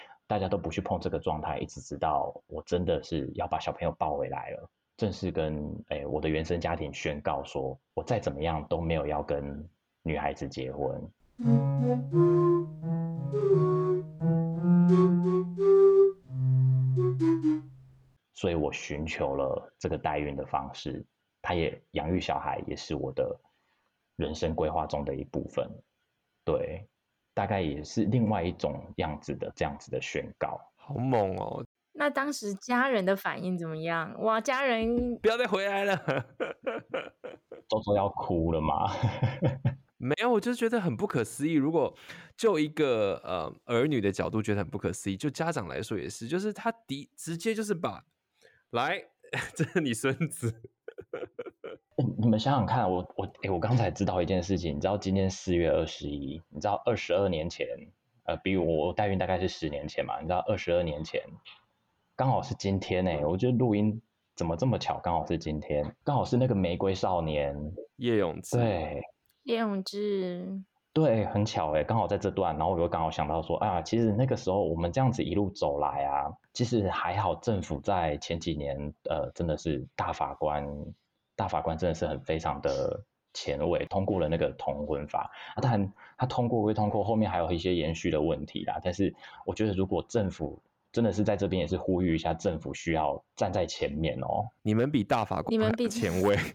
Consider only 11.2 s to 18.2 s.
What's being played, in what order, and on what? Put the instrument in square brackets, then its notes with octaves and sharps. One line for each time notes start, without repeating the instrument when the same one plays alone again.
[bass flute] B3
[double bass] C#3 [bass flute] A#3
[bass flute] B3
[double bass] D#3 [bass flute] F4
[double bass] E3
C#3
[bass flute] G#4
G4
[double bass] D#3 [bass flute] F#4
[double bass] E3
F3
[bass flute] F#4
F#4
G4
[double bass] C3
[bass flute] F#4
E4
D#4